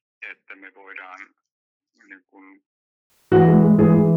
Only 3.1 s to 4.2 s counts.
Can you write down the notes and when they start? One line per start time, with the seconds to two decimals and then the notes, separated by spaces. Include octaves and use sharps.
3.31 E3 F#4
3.47 G#3
3.63 G#3
3.78 E3 G#4
3.94 E3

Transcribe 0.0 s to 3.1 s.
että me voidaan niin kuin